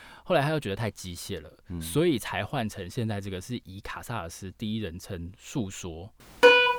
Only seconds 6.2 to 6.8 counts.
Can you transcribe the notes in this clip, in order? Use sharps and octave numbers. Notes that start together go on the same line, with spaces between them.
B4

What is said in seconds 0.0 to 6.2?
后来他又觉得太机械了，所以才换成现在这个是以卡萨尔斯第一人称诉说。